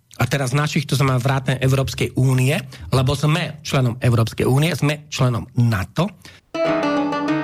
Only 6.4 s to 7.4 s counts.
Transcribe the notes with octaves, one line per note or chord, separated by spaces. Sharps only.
E4
G2 E3 G#3 B3 D#4
D4
C#4
D4
D3 D#4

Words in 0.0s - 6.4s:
a teraz našich, to znamená vrátane Európskej únie, lebo sme členom Európskej únie, sme členom NATO,